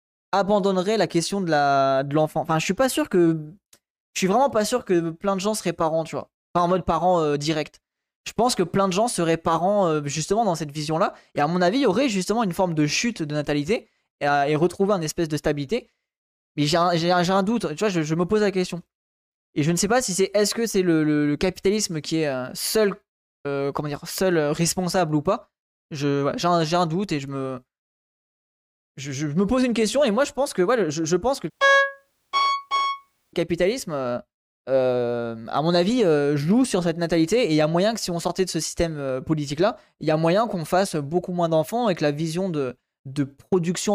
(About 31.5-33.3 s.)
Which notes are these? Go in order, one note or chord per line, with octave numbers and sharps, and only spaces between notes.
C#5
C#6
C#6